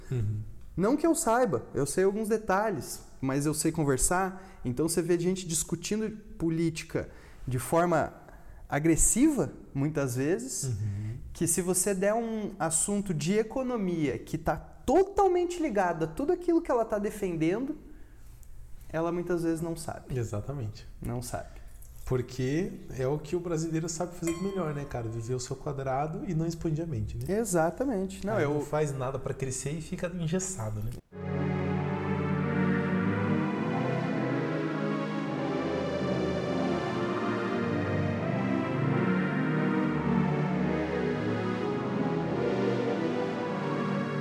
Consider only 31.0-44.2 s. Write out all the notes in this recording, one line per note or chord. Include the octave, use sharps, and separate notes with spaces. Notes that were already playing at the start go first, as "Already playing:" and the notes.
F#2 D3 F#3 G#4
F#2 D3 G3 A4
D3 F#3 A#3 D4 A#4
G#2 D#3 G3 A#3 B4
C3 E3 A3 C4 F4
D#3 G#3 C#4 E4
D#3 G#3 C#4 C#5
F2 C#3 E3 G3 C4 D5
E2 C3 D#3 F#3 D5
A2 F#3 A3 C4 F4
A#2 G3 A#3 D4 F4 D#5
G2 D3 F3 A#3
B2 G3 C4 E4 E5
D3 F#3 A3 C4 F4 A#4
D#3 G3 B3 D#4
D#2 D3 F#3 A#3 A4
D#3 F#3 B3 D#4 G#4
A2 F#3 B3
E2 C3 E3 G#3 C#4
B2 G3 B3 D4 F4 A#4
A2 E3 G3 B3 B4
D3 G3 A#3 C#5
D3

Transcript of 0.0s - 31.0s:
Uhum. Não que eu saiba, eu sei alguns detalhes, mas eu sei conversar. Então você vê gente discutindo política de forma agressiva, muitas vezes, uhum. que se você der um assunto de economia que está totalmente ligado a tudo aquilo que ela está defendendo, ela muitas vezes não sabe. Exatamente. Não sabe. Porque é o que o brasileiro sabe fazer melhor, né, cara? Viver o seu quadrado e não expandir a mente, né? Exatamente. Não, eu... não faz nada para crescer e fica engessado, né?